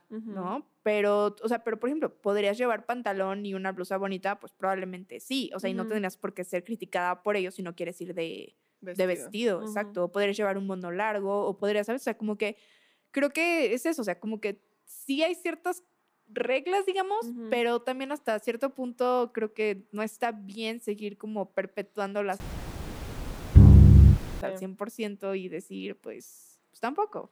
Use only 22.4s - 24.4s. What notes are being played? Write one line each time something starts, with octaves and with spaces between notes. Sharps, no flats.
D1 C#2 G2